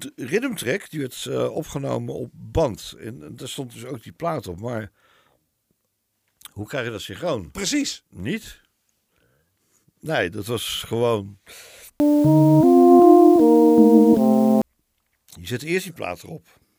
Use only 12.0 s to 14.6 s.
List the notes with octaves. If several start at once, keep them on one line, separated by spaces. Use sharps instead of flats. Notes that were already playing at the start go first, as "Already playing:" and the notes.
Already playing: D4
D3 D#4
C4 F4
D#4
A#3 D#4
A3
C3 A3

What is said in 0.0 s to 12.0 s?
rhythm track die werd eh, opgenomen op band. En, en daar stond dus ook die plaat op. Maar hoe krijg je dat synchroon? Precies. Niet? Nee, dat was gewoon.